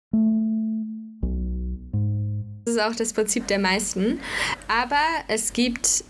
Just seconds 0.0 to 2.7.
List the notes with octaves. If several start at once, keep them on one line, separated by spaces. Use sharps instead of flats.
A3
B1
G#2